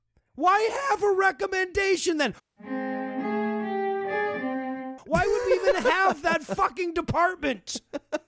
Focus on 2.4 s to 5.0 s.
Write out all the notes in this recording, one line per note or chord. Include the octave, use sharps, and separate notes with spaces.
G#3 C4
A3 G#4
G4
G#4 D5
C4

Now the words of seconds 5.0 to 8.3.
Why would we even have that fucking department?